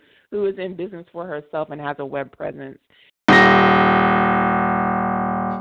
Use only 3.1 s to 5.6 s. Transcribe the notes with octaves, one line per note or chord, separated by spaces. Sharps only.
D#1 A#6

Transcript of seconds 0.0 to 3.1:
who is in business for herself and has a web presence.